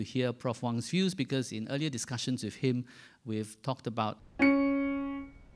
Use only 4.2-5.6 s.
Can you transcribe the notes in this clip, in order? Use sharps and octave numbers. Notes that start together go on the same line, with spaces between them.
C#4 C#7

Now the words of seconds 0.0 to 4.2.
hear Prof. Wang's views because in earlier discussions with him, we've talked about